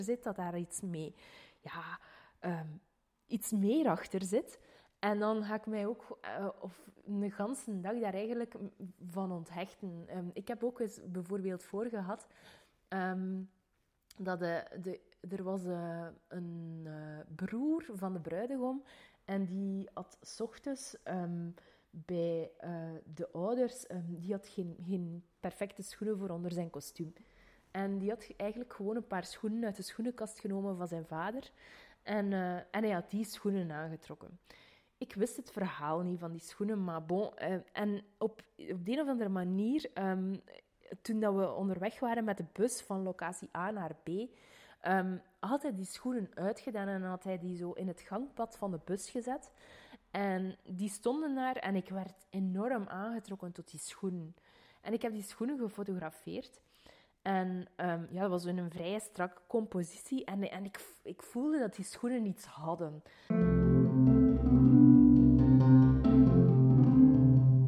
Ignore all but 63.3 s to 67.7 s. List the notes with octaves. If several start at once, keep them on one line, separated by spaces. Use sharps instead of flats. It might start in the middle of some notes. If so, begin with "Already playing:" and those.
Already playing: F3 A3
C2
C3
C3
C2 A3 C4
C2
C4
B3
C3 A3 C4
B3 D4
C3
C2
C2
C3
C3
C2
C2 A3 C4
C3 F3 A3
C3
D2 C4
B3
A3 C4
D2
C3
C3